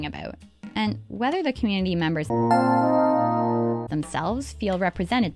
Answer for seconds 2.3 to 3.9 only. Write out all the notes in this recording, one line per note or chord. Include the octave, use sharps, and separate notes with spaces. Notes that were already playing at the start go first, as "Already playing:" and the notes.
Already playing: A#2 A#5
C4 F5 A5
D#4
A#2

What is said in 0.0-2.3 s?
about and whether the community members